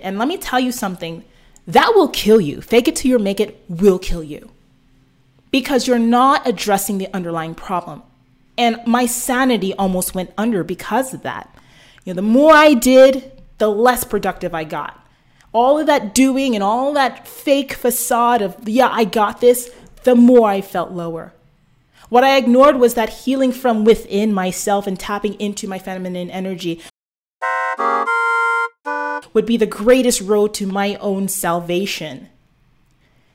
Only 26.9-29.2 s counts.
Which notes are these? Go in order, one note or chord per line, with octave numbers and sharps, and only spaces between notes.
C5 E5 F#5 A#5
A#3 C#4 G4 G#4
A#4 C6
D4 B4